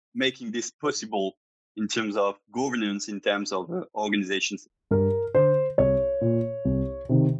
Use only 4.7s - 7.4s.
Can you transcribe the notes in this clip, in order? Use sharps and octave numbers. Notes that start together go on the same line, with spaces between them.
G2 A#4
D3 C5
C2 C#5
A#2
C2
C3 D#3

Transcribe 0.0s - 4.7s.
making this possible in terms of governance, in terms of organizations.